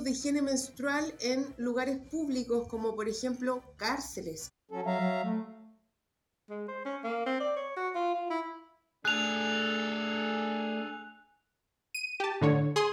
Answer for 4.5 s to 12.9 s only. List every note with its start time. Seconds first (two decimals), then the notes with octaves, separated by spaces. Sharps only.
4.71 F#3 C#4 A4
4.86 F#3 E5 F5 A#5
5.00 F#3
5.24 A3
6.50 G#3
6.68 C5
6.86 C#4
7.04 A#3
7.26 C4
7.40 D5
7.57 C#5
7.77 F#4
7.95 F4
8.15 F4
8.30 E4
9.05 A3 D4 G#4 A4 F#6 F7
11.94 D#7
12.20 G4 A5
12.41 A2 D3 C#5
12.76 G#4 C6 D#6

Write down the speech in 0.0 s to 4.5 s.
de higiene menstrual en lugares públicos, como por ejemplo cárceles,